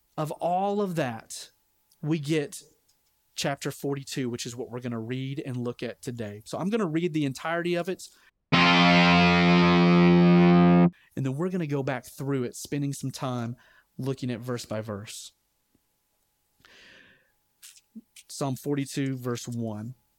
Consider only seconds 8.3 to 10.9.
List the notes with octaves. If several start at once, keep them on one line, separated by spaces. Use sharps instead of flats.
F2 F4